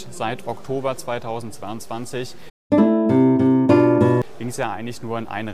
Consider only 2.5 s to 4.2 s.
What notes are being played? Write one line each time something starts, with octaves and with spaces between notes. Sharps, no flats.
D4
A3 E4
C3
C3
B2 D4 F4
B2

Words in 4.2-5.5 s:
ging es ja eigentlich nur in eine